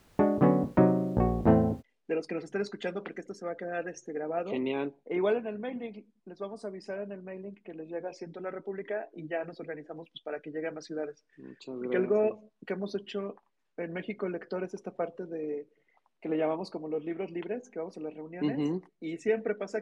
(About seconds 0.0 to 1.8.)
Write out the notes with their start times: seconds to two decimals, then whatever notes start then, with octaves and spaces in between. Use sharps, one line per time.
0.19 G#3 D4 F#4
0.41 D3 F#3 B3 C#4 F#4
0.77 C3 F#3 D#4
1.17 A#1 F#4
1.45 E2 A2 A3 C4